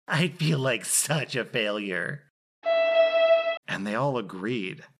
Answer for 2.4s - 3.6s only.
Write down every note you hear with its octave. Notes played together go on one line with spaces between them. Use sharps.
E5
E5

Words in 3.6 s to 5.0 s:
And they all agreed.